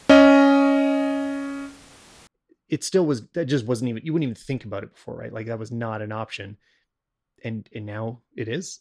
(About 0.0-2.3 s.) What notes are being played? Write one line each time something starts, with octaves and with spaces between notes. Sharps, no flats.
C#4 D#5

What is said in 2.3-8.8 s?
it still was, that just wasn't even, you wouldn't even think about it before, right? Like that was not an option. And, and now it is.